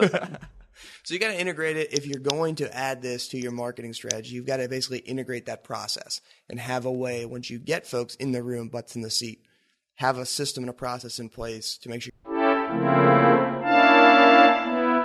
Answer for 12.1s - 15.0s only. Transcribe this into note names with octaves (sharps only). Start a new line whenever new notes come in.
C#4 E4 G4 A4
C#3 F3 A3 A#3 C4 E4
A#3 C#4 D4 E4 F5 A5
B3 E4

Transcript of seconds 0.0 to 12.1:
with them. so you got to integrate it. If you're going to add this to your marketing strategy, you've got to basically integrate that process and have a way once you get folks in the room, butts in the seat, have a system and a process in place to make sure